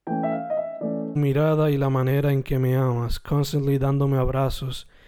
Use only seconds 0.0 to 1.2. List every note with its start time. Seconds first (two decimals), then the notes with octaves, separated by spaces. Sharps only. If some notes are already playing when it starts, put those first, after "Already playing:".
0.07 E3 A3 C#4 G5
0.23 E5
0.32 F5
0.50 D#5
0.57 E5
0.81 E3 A3 C#4 D5